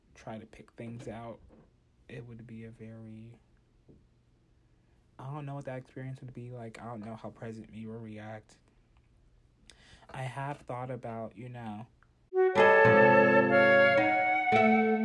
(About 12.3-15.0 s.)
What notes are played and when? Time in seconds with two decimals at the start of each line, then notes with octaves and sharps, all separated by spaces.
12.33 F#4
12.55 G3 G#4 A4 C#5 D#5 A5
12.85 G#2 C3 F3
13.49 C#5 F5 F6
13.97 D#4 F#5
14.52 A3 E5